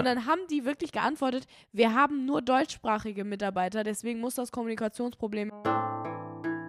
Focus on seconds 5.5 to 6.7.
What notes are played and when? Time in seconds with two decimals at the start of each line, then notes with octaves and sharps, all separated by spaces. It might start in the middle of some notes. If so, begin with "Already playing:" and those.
Already playing: G#3
5.65 A2 C4 D4
6.05 E3
6.44 E3